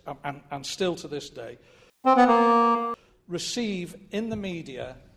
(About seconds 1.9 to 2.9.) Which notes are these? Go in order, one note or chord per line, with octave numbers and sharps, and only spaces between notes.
C4
B3
A#3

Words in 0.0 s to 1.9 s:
and, and still to this day,